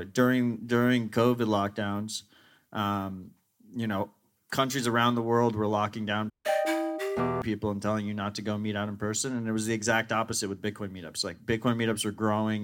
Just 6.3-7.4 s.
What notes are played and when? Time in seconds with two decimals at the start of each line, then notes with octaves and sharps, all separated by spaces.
6.46 D5 D#5 G5
6.66 E4
6.99 G4
7.16 E2 B2 D6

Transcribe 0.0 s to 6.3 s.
during during COVID lockdowns. Um, you know, countries around the world were locking down